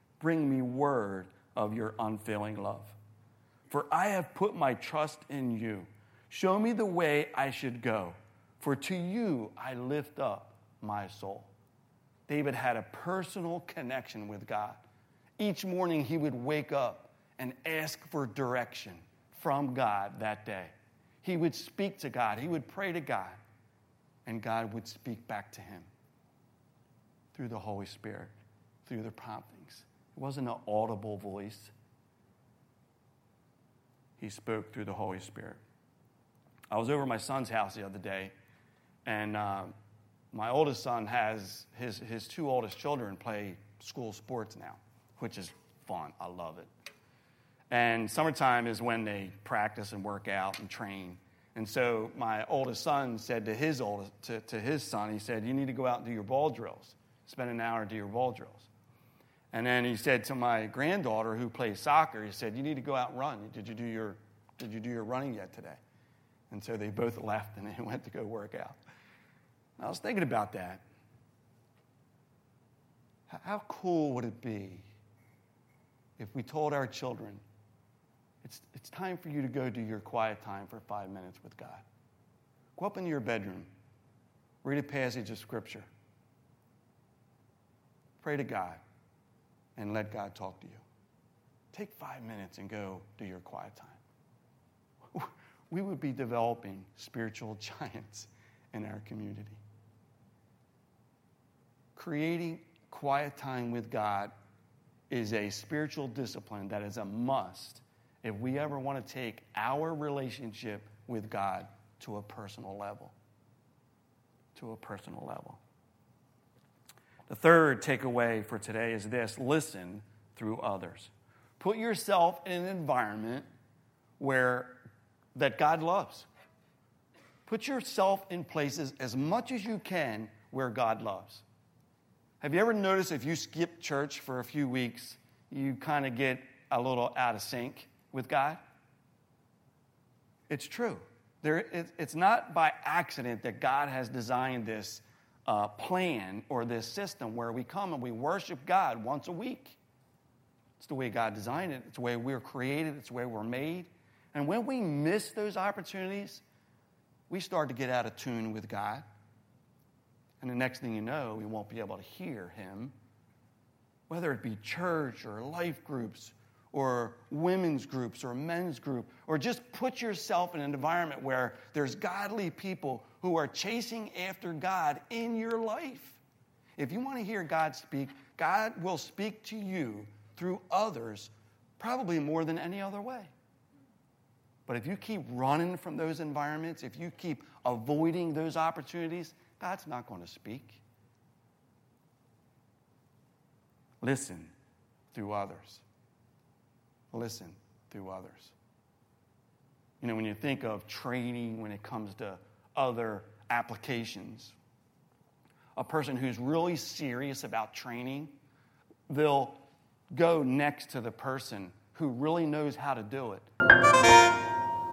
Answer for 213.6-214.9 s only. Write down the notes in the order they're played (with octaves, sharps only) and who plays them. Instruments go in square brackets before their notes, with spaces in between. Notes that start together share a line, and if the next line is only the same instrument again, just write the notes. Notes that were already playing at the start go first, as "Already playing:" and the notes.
Already playing: [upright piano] F6
G6
[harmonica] D5
C5
F4 A#4
[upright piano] A#5